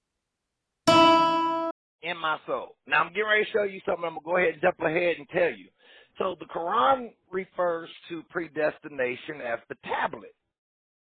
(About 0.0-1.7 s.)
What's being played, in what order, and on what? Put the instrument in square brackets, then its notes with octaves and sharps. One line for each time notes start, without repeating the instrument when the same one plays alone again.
[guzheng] E4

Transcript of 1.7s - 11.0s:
in my soul. Now I'm getting ready to show you something. I'm gonna go ahead and jump ahead and tell you. So the Quran refers to predestination as the tablet.